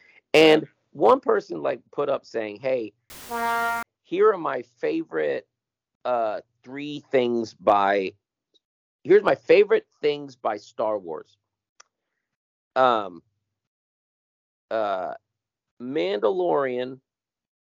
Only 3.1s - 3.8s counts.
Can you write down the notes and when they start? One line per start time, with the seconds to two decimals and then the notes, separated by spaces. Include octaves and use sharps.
3.30 A#3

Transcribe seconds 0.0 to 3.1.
And one person like put up saying, "Hey,